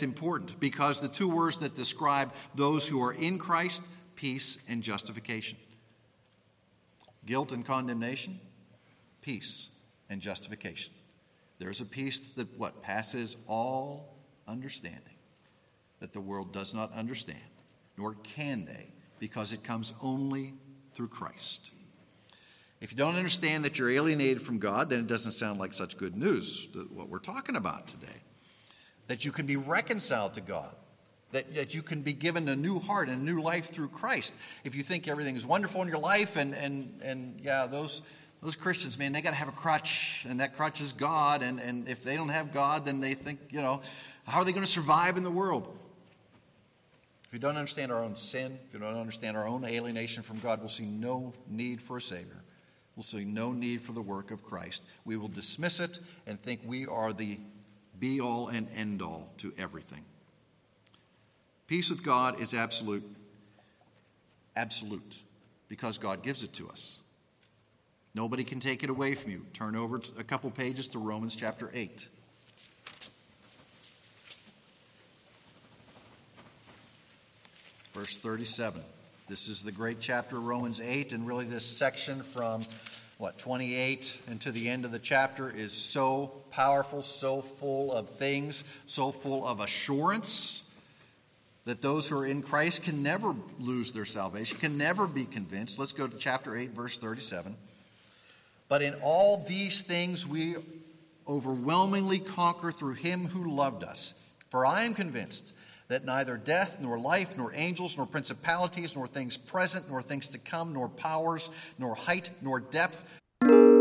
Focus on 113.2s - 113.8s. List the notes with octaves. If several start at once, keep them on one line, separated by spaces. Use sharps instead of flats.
B3 D4 G#4 A#4